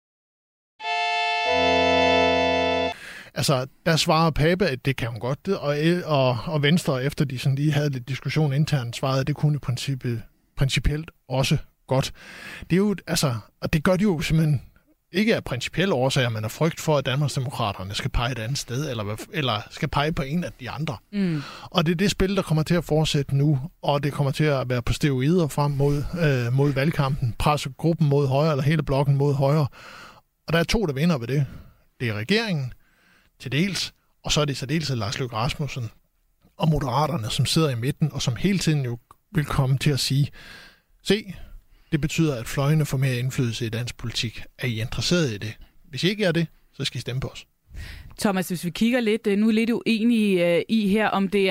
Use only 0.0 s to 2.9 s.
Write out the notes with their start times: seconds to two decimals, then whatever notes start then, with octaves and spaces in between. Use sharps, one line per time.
0.82 A4 F5
1.46 F2 B4 E5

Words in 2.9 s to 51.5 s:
Altså, der svarer Pape, at det kan hun godt, og, og, og Venstre, efter de sådan lige havde lidt diskussion internt, svarede, at det kunne i princippet, principielt også godt. Det er jo, altså, og det gør de jo simpelthen ikke af principielle årsager, men af frygt for, at Danmarksdemokraterne skal pege et andet sted, eller, eller skal pege på en af de andre. Mm. Og det er det spil, der kommer til at fortsætte nu, og det kommer til at være på steroider frem mod, øh, mod valgkampen, presse gruppen mod højre, eller hele blokken mod højre. Og der er to, der vinder ved det. Det er regeringen, til dels, og så er det så dels Lars Løkke Rasmussen og Moderaterne, som sidder i midten, og som hele tiden jo vil komme til at sige, se, det betyder, at fløjene får mere indflydelse i dansk politik. Er I interesseret i det? Hvis I ikke er det, så skal I stemme på os. Thomas, hvis vi kigger lidt, øh, nu er lidt uenige øh, i her, om det